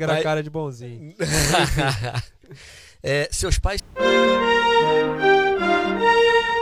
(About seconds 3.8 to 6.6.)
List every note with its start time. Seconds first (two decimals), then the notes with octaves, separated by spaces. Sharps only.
4.00 G3 A#3 F4 C5 C6
4.41 A#4 A#5
4.81 D#3 C4 D#4
5.21 G4 G5
5.60 G3 D#4 F4 F5
6.00 A#4 A#5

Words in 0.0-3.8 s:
que era Mas- cara de bonzinho. É, seus pais